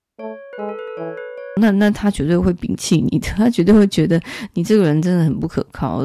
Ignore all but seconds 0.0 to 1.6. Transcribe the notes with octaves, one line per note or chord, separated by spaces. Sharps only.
A3 C#5
B4
G#3 A4
A4
B4
A4
E3 C#5
B4
C#5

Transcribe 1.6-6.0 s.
那那他绝对会摒弃你的，他绝对会觉得你这个人真的很不可靠。